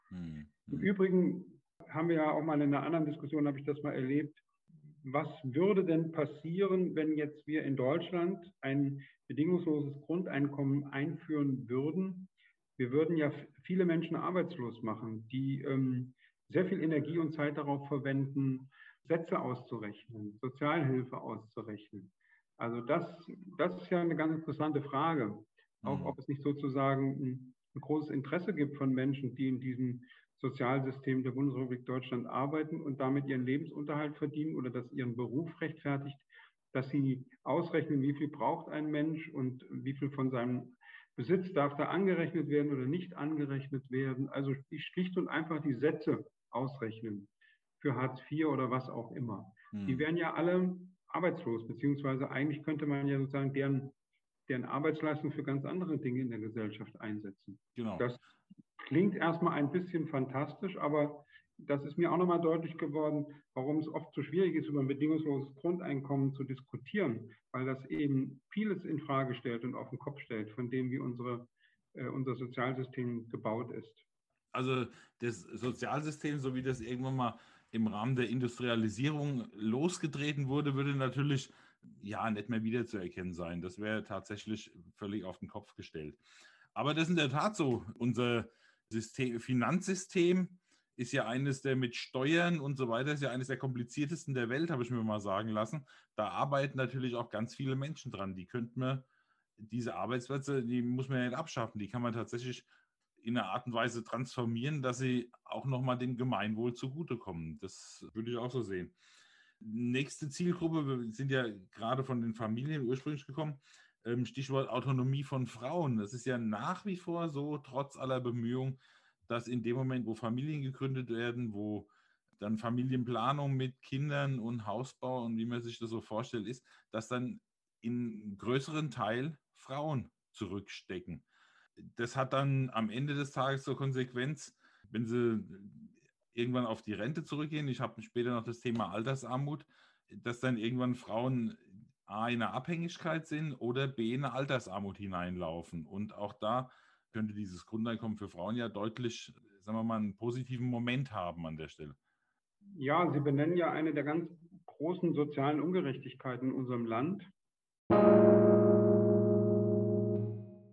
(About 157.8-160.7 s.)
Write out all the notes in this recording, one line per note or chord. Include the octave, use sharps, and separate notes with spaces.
A2 G3 F4 G#4 D#5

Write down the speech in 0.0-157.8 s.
Mhm. Im Übrigen haben wir ja auch mal in einer anderen Diskussion, habe ich das mal erlebt, was würde denn passieren, wenn jetzt wir in Deutschland ein bedingungsloses Grundeinkommen einführen würden? Wir würden ja viele Menschen arbeitslos machen, die ähm, sehr viel Energie und Zeit darauf verwenden, Sätze auszurechnen, Sozialhilfe auszurechnen. Also das, das ist ja eine ganz interessante Frage. Auch mhm. ob es nicht sozusagen ein großes Interesse gibt von Menschen, die in diesem Sozialsystem der Bundesrepublik Deutschland arbeiten und damit ihren Lebensunterhalt verdienen oder das ihren Beruf rechtfertigt, dass sie ausrechnen, wie viel braucht ein Mensch und wie viel von seinem Besitz darf da angerechnet werden oder nicht angerechnet werden. Also schlicht und einfach die Sätze ausrechnen für Hartz IV oder was auch immer. Hm. Die wären ja alle arbeitslos, beziehungsweise eigentlich könnte man ja sozusagen deren deren Arbeitsleistung für ganz andere Dinge in der Gesellschaft einsetzen. Genau. Das klingt erstmal ein bisschen fantastisch, aber das ist mir auch nochmal deutlich geworden, warum es oft so schwierig ist, über ein bedingungsloses Grundeinkommen zu diskutieren, weil das eben vieles in Frage stellt und auf den Kopf stellt, von dem wie unsere, äh, unser Sozialsystem gebaut ist. Also das Sozialsystem, so wie das irgendwann mal im Rahmen der Industrialisierung losgetreten wurde, würde natürlich ja nicht mehr wiederzuerkennen sein. Das wäre tatsächlich völlig auf den Kopf gestellt. Aber das ist in der Tat so. Unser System, Finanzsystem ist ja eines der mit Steuern und so weiter, ist ja eines der kompliziertesten der Welt, habe ich mir mal sagen lassen. Da arbeiten natürlich auch ganz viele Menschen dran. Die könnten man, diese Arbeitsplätze, die muss man ja nicht abschaffen. Die kann man tatsächlich in einer Art und Weise transformieren, dass sie auch nochmal dem Gemeinwohl zugutekommen. Das würde ich auch so sehen. Nächste Zielgruppe, wir sind ja gerade von den Familien ursprünglich gekommen, ähm, Stichwort Autonomie von Frauen. Das ist ja nach wie vor so, trotz aller Bemühungen, dass in dem Moment, wo Familien gegründet werden, wo dann Familienplanung mit Kindern und Hausbau und wie man sich das so vorstellt, ist, dass dann in größeren Teil Frauen zurückstecken. Das hat dann am Ende des Tages zur Konsequenz, wenn sie irgendwann auf die Rente zurückgehen. Ich habe später noch das Thema Altersarmut, dass dann irgendwann Frauen A in einer Abhängigkeit sind oder B in eine Altersarmut hineinlaufen. Und auch da könnte dieses Grundeinkommen für Frauen ja deutlich, sagen wir mal, einen positiven Moment haben an der Stelle. Ja, Sie benennen ja eine der ganz großen sozialen Ungerechtigkeiten in unserem Land,